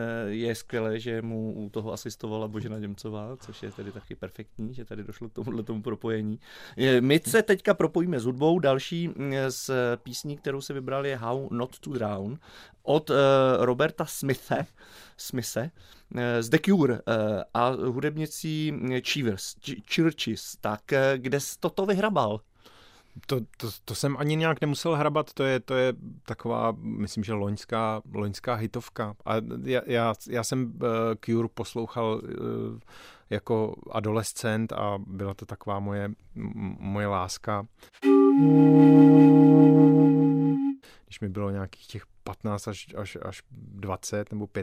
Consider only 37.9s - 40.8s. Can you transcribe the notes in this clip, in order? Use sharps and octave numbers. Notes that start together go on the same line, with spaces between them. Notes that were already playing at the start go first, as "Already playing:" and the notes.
C#4 G4
D#3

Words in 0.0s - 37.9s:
je skvělé, že mu u toho asistovala Božena Němcová, což je tedy taky perfektní, že tady došlo k tomuhle tomu propojení. My se teďka propojíme s hudbou. Další mm, z písní, kterou si vybral, je How Not to Drown od Roberta Smithe, Smise z The Cure a hudebnicí Cheevers, Churches. Tak kde jsi toto vyhrabal? To, to, to jsem ani nějak nemusel hrabat, to je, to je taková, myslím, že loňská, loňská hitovka. A já, já, já jsem uh, Cure poslouchal uh, jako adolescent a byla to taková moje, moje láska,